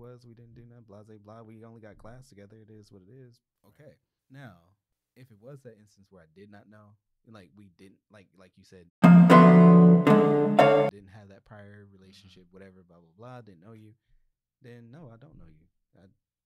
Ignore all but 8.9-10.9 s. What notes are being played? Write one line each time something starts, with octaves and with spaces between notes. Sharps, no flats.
F3 A#3
D3 F3 F#3 B3 E5 C6
D3 G#3
D3 C#5 F5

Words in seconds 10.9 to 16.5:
didn't have that prior mm-hmm. relationship, whatever, blah, blah, blah, didn't know you, then no, I don't know you. I,